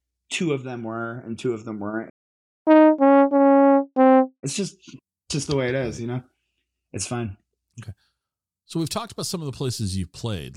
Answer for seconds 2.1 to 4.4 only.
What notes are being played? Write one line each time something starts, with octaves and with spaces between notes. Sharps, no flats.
D#4
C#4
C#4
C4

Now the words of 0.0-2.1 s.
two of them were and two of them weren't.